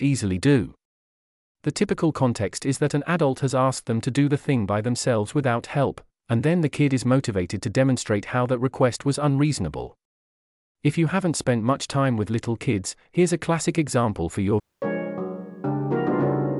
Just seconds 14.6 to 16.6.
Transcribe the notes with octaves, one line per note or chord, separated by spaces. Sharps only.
F3 G#3 D4 A#4 C#5
F#3
C#3 G#3 D4 G4
F3 A#3 E4 F#4 A#4
G3 A3 B3 D4 D#4 F4
C#3 B3 C#4 D#4 F#4 A4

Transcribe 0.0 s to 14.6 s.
easily do. The typical context is that an adult has asked them to do the thing by themselves without help, and then the kid is motivated to demonstrate how that request was unreasonable. If you haven't spent much time with little kids, here's a classic example for your